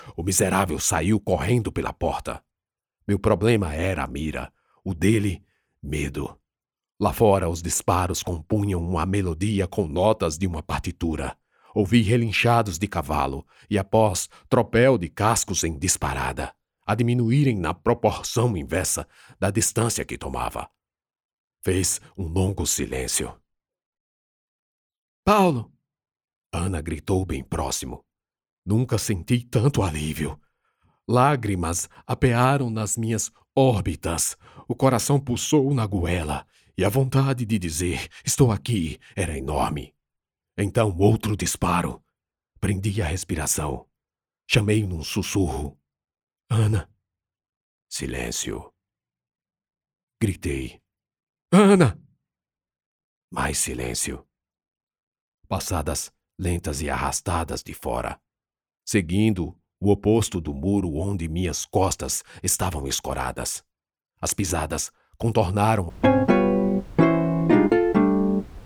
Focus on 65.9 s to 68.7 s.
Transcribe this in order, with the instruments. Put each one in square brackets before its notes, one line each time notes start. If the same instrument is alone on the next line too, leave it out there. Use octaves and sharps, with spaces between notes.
[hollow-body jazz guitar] B1 G#2 C4 C#4 C#5 G#5
B1 G3 B3 F4 B4 C#5
E3 C#4 E4 F#4 C5
G3 G#3 B3 D4 D#4 F4
F4 A4
G3 A3 D4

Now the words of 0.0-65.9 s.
o miserável saiu correndo pela porta. Meu problema era a mira, o dele, medo. Lá fora, os disparos compunham uma melodia com notas de uma partitura. Ouvi relinchados de cavalo e, após, tropel de cascos em disparada, a diminuírem na proporção inversa da distância que tomava. Fez um longo silêncio. Paulo! Ana gritou bem próximo. Nunca senti tanto alívio. Lágrimas apearam nas minhas órbitas. O coração pulsou na goela e a vontade de dizer estou aqui era enorme. Então outro disparo. Prendi a respiração. Chamei num sussurro. Ana. Silêncio. Gritei. Ana! Mais silêncio. Passadas lentas e arrastadas de fora, seguindo o oposto do muro onde minhas costas estavam escoradas. As pisadas contornaram